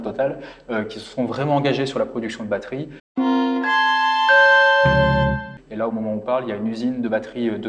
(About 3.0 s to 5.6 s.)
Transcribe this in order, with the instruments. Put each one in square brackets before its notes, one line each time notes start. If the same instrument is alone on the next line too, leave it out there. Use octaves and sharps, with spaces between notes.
[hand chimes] C4 [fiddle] F4 A#4
[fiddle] A5 C6 [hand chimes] G#6
[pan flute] C#5 [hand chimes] G6
[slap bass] C#2 C3 F3